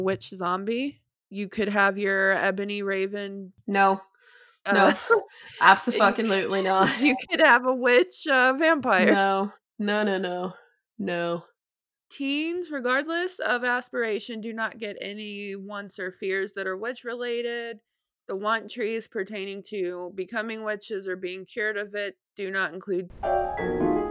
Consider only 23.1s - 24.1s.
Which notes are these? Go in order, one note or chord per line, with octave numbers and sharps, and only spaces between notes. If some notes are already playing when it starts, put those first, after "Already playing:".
F#4 C#5 D5 E5 F5 G5
D#5 G#5
B1 F2 F#4 A#4 G#6 B6
D#3 A3 D#4 F4 F#4 G#4
G#4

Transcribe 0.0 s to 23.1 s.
witch zombie. You could have your ebony raven no uh, no absolutely not you could have a witch uh, vampire. no no no no no Teens, regardless of aspiration, do not get any wants or fears that are witch related. The want trees pertaining to becoming witches or being cured of it do not include